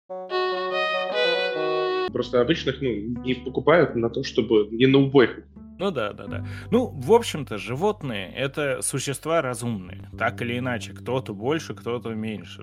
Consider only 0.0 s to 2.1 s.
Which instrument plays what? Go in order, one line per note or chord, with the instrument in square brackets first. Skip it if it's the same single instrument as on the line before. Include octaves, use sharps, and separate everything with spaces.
[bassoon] F#3
[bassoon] G#3 [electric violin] F#4
[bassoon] F#3
[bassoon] F#3 [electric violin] D#5
[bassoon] F#3
F#3
[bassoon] G#3 [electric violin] B4
[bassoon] F3
F#3
[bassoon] D#3 [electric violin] F#4